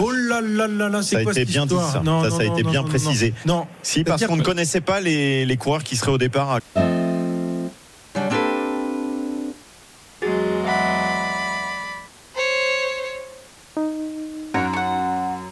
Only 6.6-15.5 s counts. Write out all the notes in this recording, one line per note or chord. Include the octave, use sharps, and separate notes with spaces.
F3 A3 C4 D#5 E5
C#3 F#3 G3 D4
A#3 C4 D4 G4 A4 B4
E2 F#3 G#3 F#4 G#4 A6
D5 E5 F#5 B5
C5 C#5
D#4
F#2 A#4 C#5 F#5
F#5 C#6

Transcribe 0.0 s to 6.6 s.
oh là là là là, c'est Ça a quoi été cette bien dit, ça. Non, Ça, non, ça a non, été non, bien non, précisé. Non. Si, parce qu'on ne que- connaissait pas les, les coureurs qui seraient au départ à